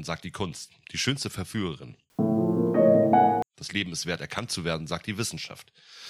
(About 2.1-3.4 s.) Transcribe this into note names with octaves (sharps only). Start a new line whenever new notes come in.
A2
F3
A#3
A2 C#5 D#5
A2
A#3 F#5 G#5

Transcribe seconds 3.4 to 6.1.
Das Leben ist wert, erkannt zu werden, sagt die Wissenschaft.